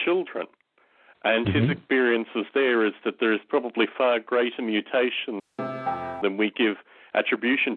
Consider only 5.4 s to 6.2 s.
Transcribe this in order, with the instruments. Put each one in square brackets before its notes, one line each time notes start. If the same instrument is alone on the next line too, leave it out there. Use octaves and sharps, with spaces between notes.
[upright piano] C3
[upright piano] F2 [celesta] G5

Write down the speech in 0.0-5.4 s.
children and mm-hmm. his experiences there is that there is probably far greater mutation